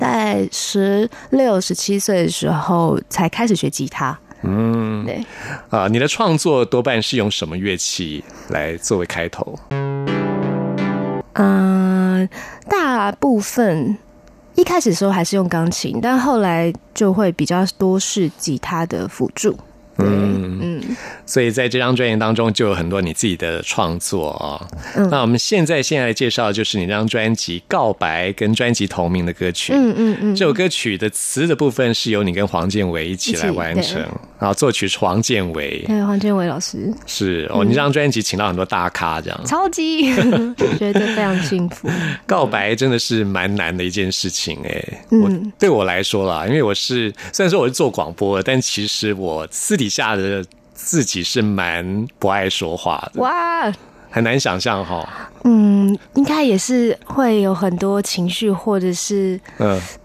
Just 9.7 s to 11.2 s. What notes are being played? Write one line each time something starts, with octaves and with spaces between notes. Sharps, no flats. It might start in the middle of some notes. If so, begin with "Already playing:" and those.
C#3
E3 G3 D4
C#3
E3 G3 D4